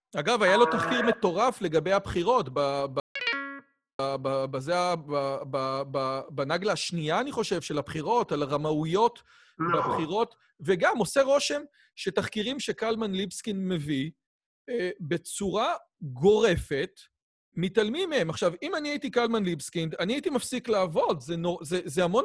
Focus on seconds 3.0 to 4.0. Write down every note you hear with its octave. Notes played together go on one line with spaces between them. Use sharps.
C#5
B4
A#4
C#4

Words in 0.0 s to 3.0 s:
אגב, היה לו תחקיר מטורף לגבי הבחירות,